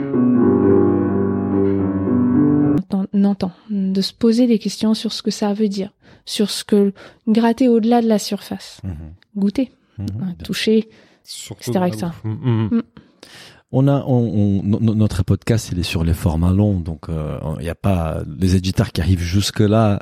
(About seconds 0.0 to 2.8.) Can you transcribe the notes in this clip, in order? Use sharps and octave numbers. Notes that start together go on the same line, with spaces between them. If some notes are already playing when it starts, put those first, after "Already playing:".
Already playing: C#3
B2
A#2
G2
G2
A#2
G2
G2
F#2
B2
D3
C#3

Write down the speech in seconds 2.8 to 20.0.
entend, entend. de se poser des questions sur ce que ça veut dire, sur ce que gratter au-delà de la surface, Mhm. goûter, Mhm. hein, toucher. Surtout la etc. bouffe. On a, on, on- no- no- notre podcast, il est sur les formats longs, donc euh, il n'y a pas les éditeurs qui arrivent jusque là.